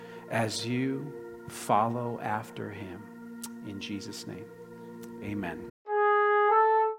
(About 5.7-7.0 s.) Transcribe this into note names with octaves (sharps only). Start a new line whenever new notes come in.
G#4
A4